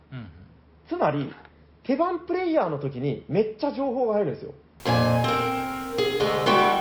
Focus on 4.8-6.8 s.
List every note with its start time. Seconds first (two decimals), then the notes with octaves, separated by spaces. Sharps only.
4.85 F2 A#2 A4 G#5
5.24 C4 A#4
5.98 G#4
6.20 D2 C3 G#3 A3 D#5
6.46 G3 G#3 E4 F#4 G5